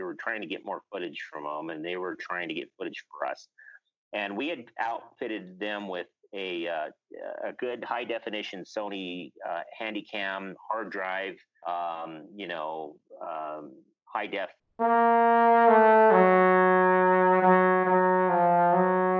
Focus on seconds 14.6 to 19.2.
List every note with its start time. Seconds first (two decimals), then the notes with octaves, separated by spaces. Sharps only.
14.80 A#3
15.68 A3
16.11 F#3
17.42 F#3
17.85 F#3
18.29 F3
18.73 F#3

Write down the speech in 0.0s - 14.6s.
were trying to get more footage from them, and they were trying to get footage for us. And we had outfitted them with a uh, a good high definition Sony uh, Handycam hard drive, um, you know, um, high def